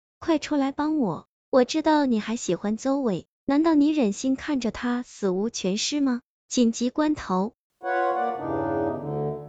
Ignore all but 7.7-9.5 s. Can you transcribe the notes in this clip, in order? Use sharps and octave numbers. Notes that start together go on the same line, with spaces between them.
F4 B4 C#5 F#5
A#3 D5 F#5
E2 G2 C#3 E3 D4 D#4
D2 D3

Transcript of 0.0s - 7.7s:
快出来帮我！我知道你还喜欢邹伟，难道你忍心看着他死无全尸吗？紧急关头，